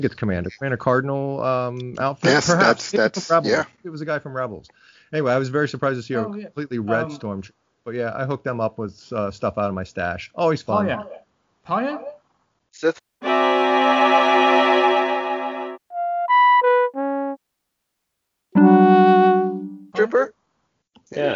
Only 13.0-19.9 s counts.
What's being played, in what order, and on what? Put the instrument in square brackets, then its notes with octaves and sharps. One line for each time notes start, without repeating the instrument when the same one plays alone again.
[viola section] C4 F#4 D5 E5 G#5 A#5
[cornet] F5
B5
B4
C#4
[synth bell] F#3 G3 D4 [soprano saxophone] F#4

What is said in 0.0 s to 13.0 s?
it's Commander Commander Cardinal um, outfit. Yes, Perhaps that's- It was from that's- Rebels. yeah. It was a guy from Rebels. Anyway, I was very surprised to see Oh, a yeah. completely red Um, stormtrooper. But yeah, I hooked them up with uh, stuff out of my stash. Always Oh fun. yeah. Paya? Sith